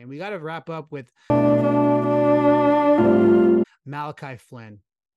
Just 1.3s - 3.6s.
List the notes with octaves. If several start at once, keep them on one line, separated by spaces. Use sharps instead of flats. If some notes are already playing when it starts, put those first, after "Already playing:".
Already playing: B2 A3 D4 E4
D4
D4
A2 G3 C4 F4